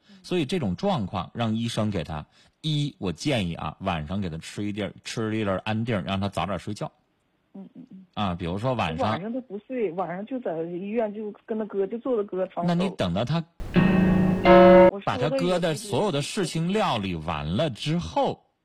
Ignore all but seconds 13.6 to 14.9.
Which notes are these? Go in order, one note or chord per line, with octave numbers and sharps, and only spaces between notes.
G#2 D#3 F#3
F#3 F4 C#5 F5